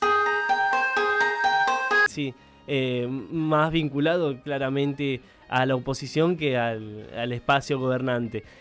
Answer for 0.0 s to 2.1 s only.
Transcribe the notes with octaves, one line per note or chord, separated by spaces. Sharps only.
G#4 G6
A#5
G5
C5
G#4
A#5
G5
C5
G#4 G#6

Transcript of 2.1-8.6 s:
sí. Eh, más vinculado claramente a la oposición que al, espacio gobernante.